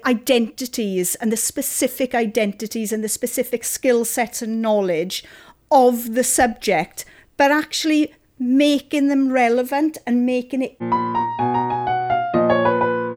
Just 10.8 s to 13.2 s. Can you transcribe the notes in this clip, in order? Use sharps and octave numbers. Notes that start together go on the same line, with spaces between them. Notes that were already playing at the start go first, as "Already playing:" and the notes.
Already playing: A#2 F3
B5
A#5
B2 G#5
A#5
G#5
F#5
F5
A#2 F3 D#5
C#5
B4
B4